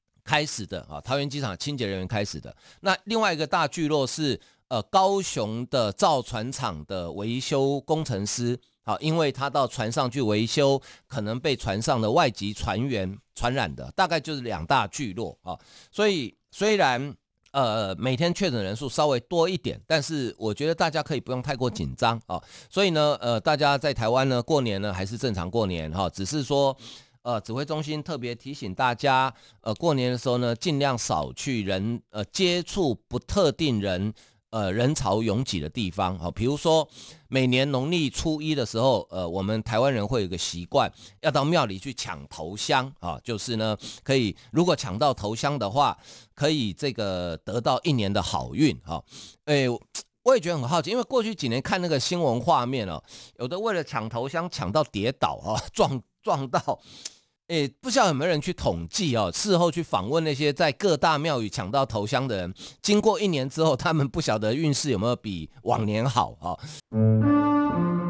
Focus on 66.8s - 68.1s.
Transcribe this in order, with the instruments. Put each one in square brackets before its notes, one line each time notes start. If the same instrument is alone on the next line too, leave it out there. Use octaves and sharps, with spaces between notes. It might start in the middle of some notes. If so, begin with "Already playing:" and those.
[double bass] A2
D4
F3